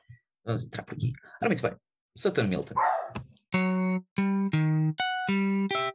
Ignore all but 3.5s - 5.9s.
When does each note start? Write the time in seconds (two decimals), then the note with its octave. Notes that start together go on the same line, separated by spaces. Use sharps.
3.54 F#3 C#5
4.18 G3
4.53 D#3
5.00 F#5
5.29 G3
5.71 G4 E5